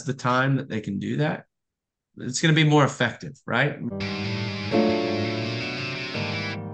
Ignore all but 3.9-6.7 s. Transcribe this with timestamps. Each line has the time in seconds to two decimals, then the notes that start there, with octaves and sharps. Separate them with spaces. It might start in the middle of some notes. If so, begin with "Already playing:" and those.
Already playing: G2 D#3 G3
4.01 G#2
4.24 A2
4.48 G#2
4.71 G#2 F#3 A3 D4 F4
4.89 A2
5.07 G#2
5.24 A2
5.42 A#2
5.60 B2
5.78 C3
5.96 C3
6.13 G#2 D3 D#3 G3 A#3
6.32 E3